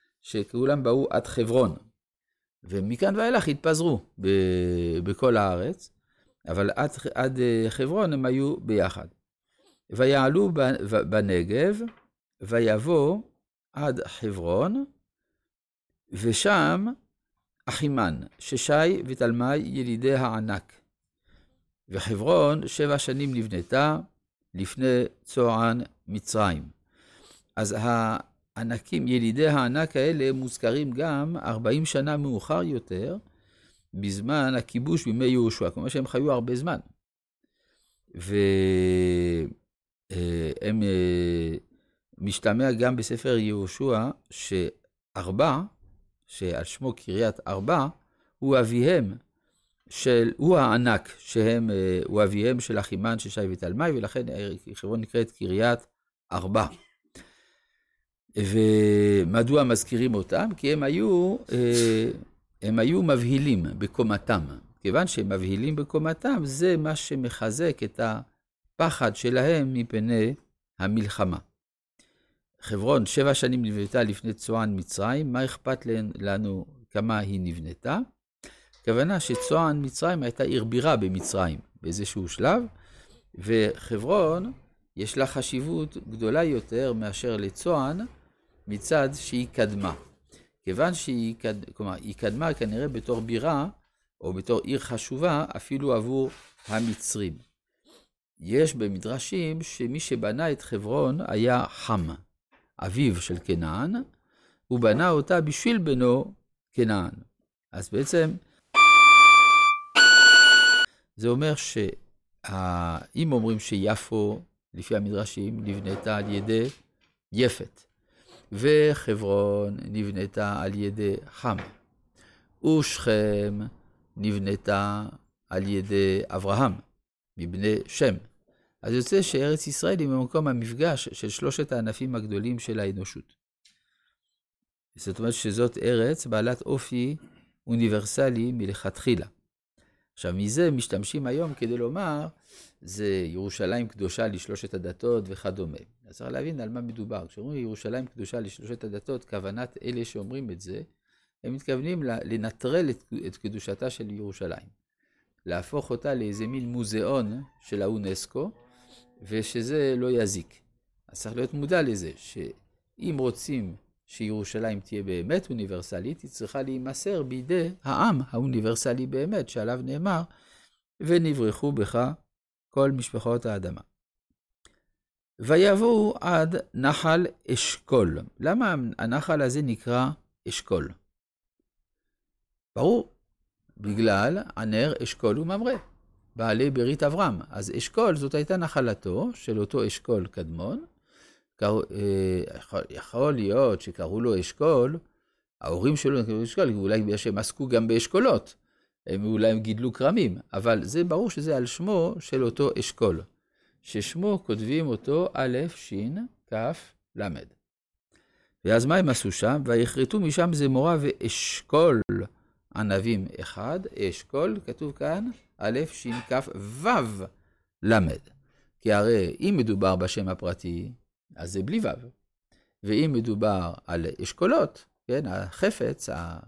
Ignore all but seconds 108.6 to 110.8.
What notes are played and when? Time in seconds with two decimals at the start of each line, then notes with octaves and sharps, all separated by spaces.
108.76 D6
109.96 F#6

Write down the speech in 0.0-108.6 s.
שכולם באו עד חברון. ומכאן ואילך התפזרו ב- בכל הארץ, אבל עד, עד אה, חברון הם היו ביחד. ויעלו בנגב, ויבוא עד חברון, ושם אחימן, ששי ותלמי ילידי הענק. וחברון שבע שנים נבנתה לפני צוען מצרים. אז הענקים, ילידי הענק האלה מוזכרים גם 40 שנה מאוחר יותר, בזמן הכיבוש בימי יהושע, כלומר שהם חיו הרבה זמן. ו... אה, הם אה, משתמע גם בספר יהושע שארבע, שעל שמו קריית ארבע, הוא אביהם של, הוא הענק, שהם, אה, הוא אביהם של אחימן, ששי ותלמי, ולכן חברון נקראת קריית ארבע. ומדוע מזכירים אותם? כי הם היו, הם היו בקומתם. כיוון שהם מבהילים בקומתם, זה מה שמחזק את ה... פחד שלהם מפני המלחמה. חברון שבע שנים נבנתה לפני צוען מצרים, מה אכפת לנו כמה היא נבנתה? הכוונה שצוען מצרים הייתה עיר בירה במצרים באיזשהו שלב, וחברון יש לה חשיבות גדולה יותר מאשר לצוען מצד שהיא קדמה. כיוון שהיא קד... כלומר, היא קדמה כנראה בתור בירה, או בתור עיר חשובה, אפילו עבור המצרים. יש במדרשים שמי שבנה את חברון היה חם, אביו של כנען, הוא בנה אותה בשביל בנו כנען. אז בעצם